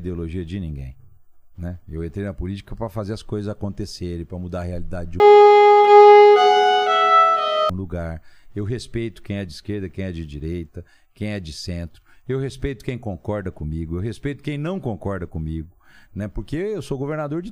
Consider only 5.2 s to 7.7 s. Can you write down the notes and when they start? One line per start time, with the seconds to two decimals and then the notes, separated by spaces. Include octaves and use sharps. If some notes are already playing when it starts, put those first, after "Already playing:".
Already playing: G#4
5.87 G#4
6.37 F#5
6.88 E5
7.39 D#5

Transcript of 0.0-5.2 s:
ideologia de ninguém. Né? Eu entrei na política para fazer as coisas acontecerem, para mudar a realidade de